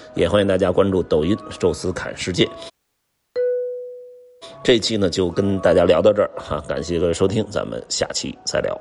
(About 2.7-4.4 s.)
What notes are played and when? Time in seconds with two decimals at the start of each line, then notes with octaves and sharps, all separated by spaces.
3.36 B4